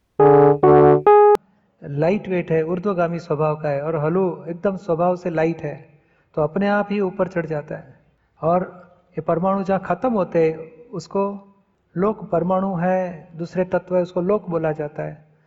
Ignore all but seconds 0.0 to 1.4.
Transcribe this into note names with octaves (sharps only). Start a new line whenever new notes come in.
D3 G#4
D3 F#4
G#4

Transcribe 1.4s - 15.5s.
लाइट वेट है, ऊर्ध्वगामी स्वभाव का है, और हलु एकदम स्वभाव से लाइट है तो अपने आप ही ऊपर चढ़ जाता है। और ये परमाणु जहाँ खत्म होते, उसको लोक परमाणु है, दूसरे तत्व है, उसको लोक बोला जाता है,